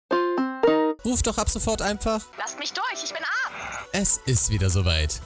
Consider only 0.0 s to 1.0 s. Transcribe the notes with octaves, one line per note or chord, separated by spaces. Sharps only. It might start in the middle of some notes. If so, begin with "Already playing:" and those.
F4 C5
C4
D#4 A#4